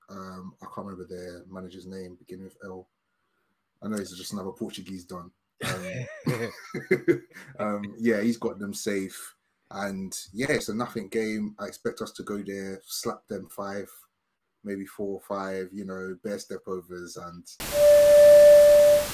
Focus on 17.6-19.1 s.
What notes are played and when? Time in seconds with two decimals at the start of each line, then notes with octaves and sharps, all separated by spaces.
17.72 D5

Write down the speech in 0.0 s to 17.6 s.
Um, I can't remember their manager's name, beginning with L. I know it's just another Portuguese done. Um, um, yeah, he's got them safe. And yeah, it's a nothing game. I expect us to go there, slap them five, maybe four or five, you know, bare step overs and